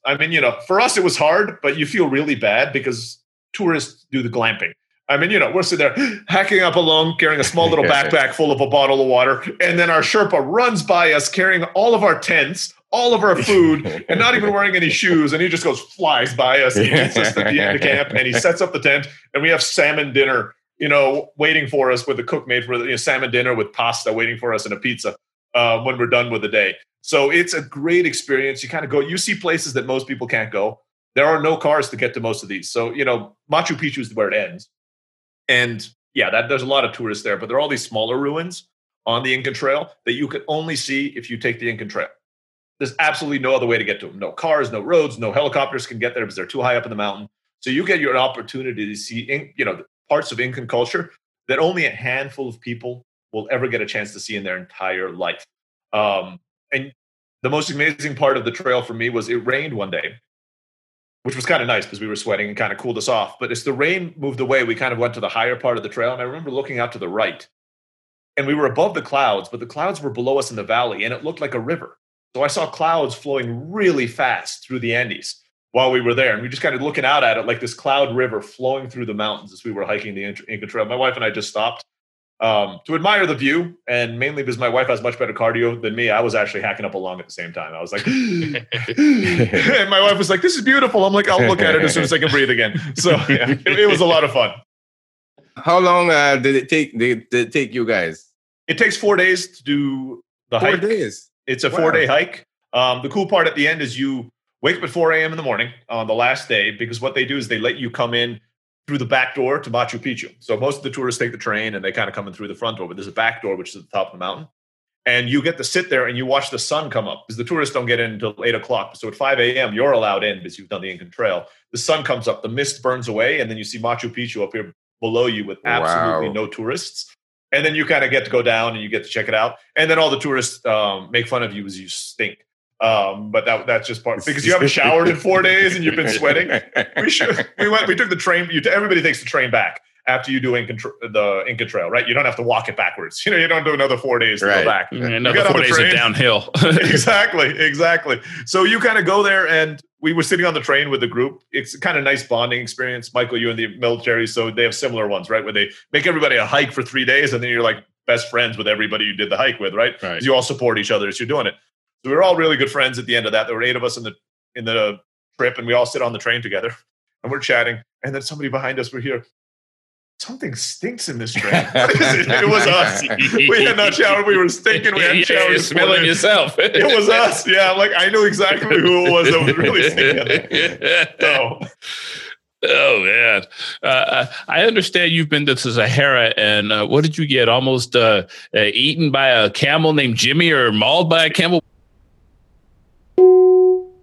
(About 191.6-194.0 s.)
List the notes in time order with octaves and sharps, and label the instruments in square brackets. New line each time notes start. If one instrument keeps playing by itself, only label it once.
[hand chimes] F#4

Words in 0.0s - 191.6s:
I mean, you know, for us it was hard, but you feel really bad because tourists do the glamping. I mean, you know, we're sitting there hacking up along, carrying a small little backpack full of a bottle of water, and then our Sherpa runs by us carrying all of our tents, all of our food, and not even wearing any shoes. And he just goes flies by us and he gets us at the end of camp, and he sets up the tent, and we have salmon dinner you know, waiting for us with the cook made for the you know, salmon dinner with pasta waiting for us and a pizza uh, when we're done with the day. So it's a great experience. You kind of go, you see places that most people can't go. There are no cars to get to most of these. So, you know, Machu Picchu is where it ends. And yeah, that there's a lot of tourists there, but there are all these smaller ruins on the Incan Trail that you can only see if you take the Incan Trail. There's absolutely no other way to get to them. No cars, no roads, no helicopters can get there because they're too high up in the mountain. So you get your opportunity to see, you know, parts of Incan culture that only a handful of people will ever get a chance to see in their entire life. Um, and the most amazing part of the trail for me was it rained one day, which was kind of nice because we were sweating and kind of cooled us off. But as the rain moved away, we kind of went to the higher part of the trail. And I remember looking out to the right, and we were above the clouds, but the clouds were below us in the valley, and it looked like a river. So I saw clouds flowing really fast through the Andes while we were there. And we just kind of looking out at it like this cloud river flowing through the mountains as we were hiking the Inca Trail. My wife and I just stopped um, to admire the view, and mainly because my wife has much better cardio than me. I was actually hacking up along at the same time. I was like, and my wife was like, "This is beautiful." I'm like, "I'll look at it as soon as I can breathe again." So yeah, it, it, was a lot of fun. How long uh, did it take? Did, did, it take you guys? It takes four days to do the four hike. Four days. It's a wow. four day hike. Um, the cool part at the end is you wake up at 4 a.m. in the morning on the last day because what they do is they let you come in through the back door to Machu Picchu. So most of the tourists take the train and they kind of come in through the front door, but there's a back door which is at the top of the mountain. And you get to sit there and you watch the sun come up because the tourists don't get in until eight o'clock. So at 5 a.m., you're allowed in because you've done the Incan Trail. The sun comes up, the mist burns away, and then you see Machu Picchu up here below you with absolutely wow. no tourists. And then you kind of get to go down and you get to check it out. And then all the tourists um, make fun of you as you stink. Um, but that that's just part because you haven't showered in four days and you've been sweating. We should we went we took the train. You, everybody takes the train back after you do Inca, the Inca Trail, right? You don't have to walk it backwards. You know, you don't do another four days to right. go back. another four days of downhill. exactly, exactly. So you kind of go there, and we were sitting on the train with the group. It's kind of nice bonding experience. Michael, you in the military, so they have similar ones, right? Where they make everybody a hike for three days, and then you're like best friends with everybody you did the hike with, right? right. You all support each other as you're doing it. So we were all really good friends at the end of that. There were eight of us in the in the trip, and we all sit on the train together, and we're chatting. And then somebody behind us, we're here. Something stinks in this train. it? was us. We had not showered. We were stinking. We hadn't showered. You're smelling yourself. it was us. Yeah, like I knew exactly who it was that was really stinking. So Oh man, uh, uh, I understand you've been to the Sahara, and uh, what did you get? Almost uh, uh, eaten by a camel named Jimmy, or mauled by a camel?